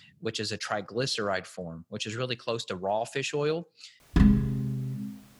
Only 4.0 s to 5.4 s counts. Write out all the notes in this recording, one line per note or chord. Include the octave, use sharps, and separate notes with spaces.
C3 G#3